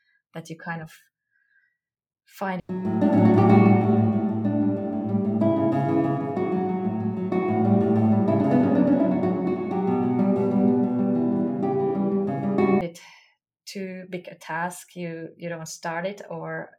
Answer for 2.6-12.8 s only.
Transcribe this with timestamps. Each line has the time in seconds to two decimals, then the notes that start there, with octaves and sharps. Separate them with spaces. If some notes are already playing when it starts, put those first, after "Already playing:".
2.69 F#3
2.85 A2
3.01 A2 D4
3.13 C#4
3.17 F#3
3.25 F#4
3.34 A2 G4
3.49 G3 F#4
3.66 G3
3.81 A2
3.97 A2
4.12 A2
4.29 A2
4.44 A2 D4
4.61 G3
4.77 A2
4.93 A2
5.09 G3
5.25 A2
5.40 C#3 E4
5.56 C#3
5.72 C#3
5.88 E3
6.04 C#3
6.20 C#3
6.36 F#3 F#4
6.52 F#3
6.69 F#3
6.84 A2
7.00 F#3
7.17 F#3
7.32 E3 F#4
7.48 A2
7.65 G3
7.81 A2
7.96 A2
8.12 G3
8.28 C#3 E4
8.40 D4
8.44 C#3
8.51 B3
8.60 F#3 C#4
8.75 F#3 D4
8.87 C#4
8.92 F#3
9.00 E4
9.07 C#3 F#4
9.23 F#3 F#4
9.40 F#3
9.47 F#4
9.56 F#3
9.71 F#3 G4
9.87 B2
10.03 F#3
10.19 G3
10.36 B2
10.51 G3
10.68 G3
10.83 B2
10.99 G3
11.15 E3
11.32 G3
11.47 C#3
11.63 C#3 G4
11.79 E3
11.95 G3
12.11 G3
12.27 C#3
12.43 G3
12.58 G3 F#4